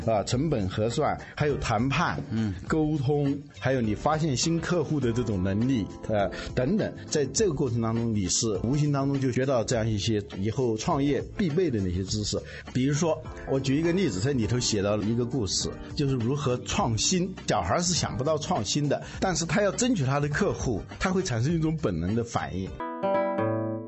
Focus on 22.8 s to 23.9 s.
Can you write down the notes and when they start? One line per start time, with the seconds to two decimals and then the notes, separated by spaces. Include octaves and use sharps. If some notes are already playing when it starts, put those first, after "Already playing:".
Already playing: B3 E4
23.03 G3
23.14 E4
23.38 A2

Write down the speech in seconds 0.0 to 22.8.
啊，成本核算，还有谈判，嗯，沟通，还有你发现新客户的这种能力，呃等等，在这个过程当中，你是无形当中就学到这样一些以后创业必备的那些知识，比如说，我举一个例子，在里头写到了一个故事，就是如何创新。小孩是想不到创新的，但是他要争取他的客户，他会产生一种本能的反应。